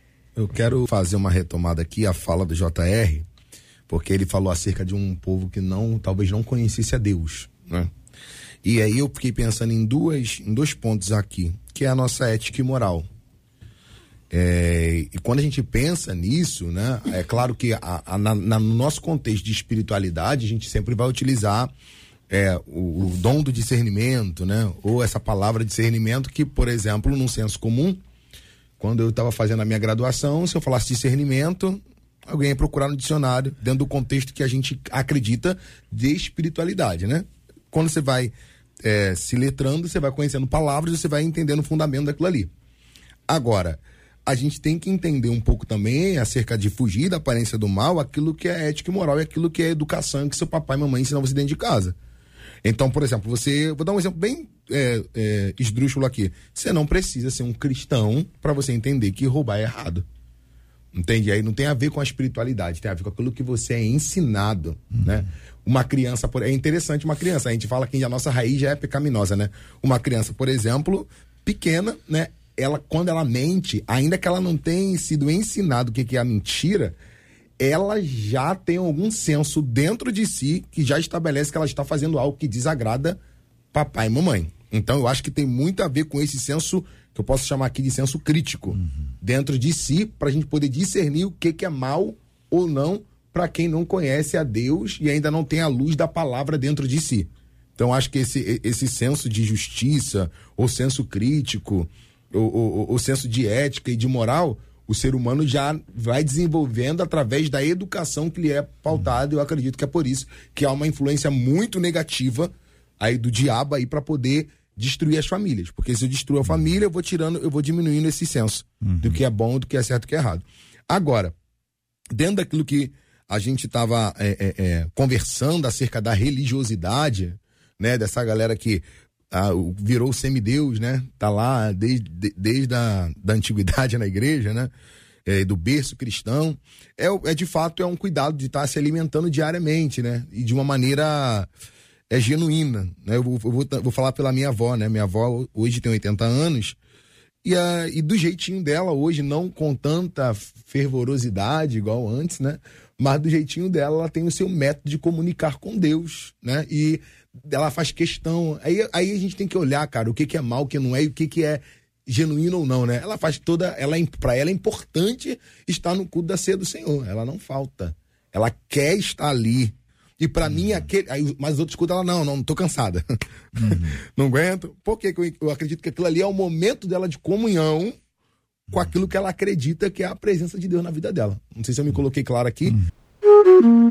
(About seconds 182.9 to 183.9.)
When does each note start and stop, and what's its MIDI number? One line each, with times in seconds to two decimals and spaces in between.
183.24 183.40 68
183.44 183.59 66
183.62 183.87 58